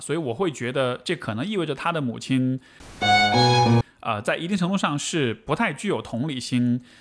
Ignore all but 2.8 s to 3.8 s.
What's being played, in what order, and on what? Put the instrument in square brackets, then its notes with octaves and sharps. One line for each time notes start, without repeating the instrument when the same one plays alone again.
[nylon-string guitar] G#2 [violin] F#5
[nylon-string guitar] B2 [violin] G#5
[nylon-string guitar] A#2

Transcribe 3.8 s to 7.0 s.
呃，在一定程度上是不太具有同理心，